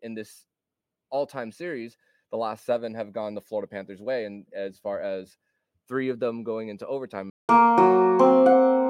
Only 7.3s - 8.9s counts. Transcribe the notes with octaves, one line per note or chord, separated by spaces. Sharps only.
A#3
F#3
C4
F#5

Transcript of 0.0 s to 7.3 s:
in this all-time series the last seven have gone the Florida Panthers way and as far as three of them going into overtime,